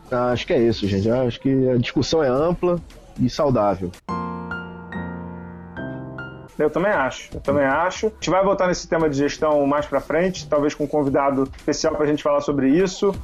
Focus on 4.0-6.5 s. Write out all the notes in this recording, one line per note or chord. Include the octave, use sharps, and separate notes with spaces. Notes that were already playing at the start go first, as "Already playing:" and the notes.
F2 F3 A#3 C6
F6
F2 F3 A#3 A#6
C2 C3 D#3 C4 G6
F6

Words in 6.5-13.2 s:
Eu também acho, eu também acho. A gente vai voltar nesse tema de gestão mais para frente, talvez com um convidado especial para a gente falar sobre isso.